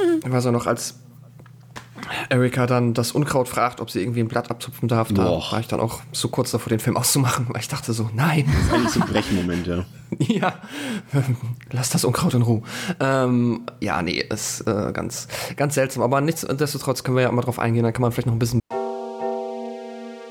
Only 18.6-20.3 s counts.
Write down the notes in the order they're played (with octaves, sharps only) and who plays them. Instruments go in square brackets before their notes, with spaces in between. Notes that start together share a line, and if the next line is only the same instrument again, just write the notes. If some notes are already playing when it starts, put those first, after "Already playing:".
[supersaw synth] A#3 [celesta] G4 B4 E5 G5 A#5
[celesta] G4 B4 E5 G5 A#5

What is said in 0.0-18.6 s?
weiß auch noch, als Erika dann das Unkraut fragt, ob sie irgendwie ein Blatt abzupfen darf, da Boah. war ich dann auch so kurz davor, den Film auszumachen, weil ich dachte so, nein. Das ist eigentlich so ein Brechmoment, ja. ja, lass das Unkraut in Ruhe. Ähm, ja, nee, ist äh, ganz, ganz seltsam. Aber nichtsdestotrotz können wir ja immer drauf eingehen, dann kann man vielleicht noch ein bisschen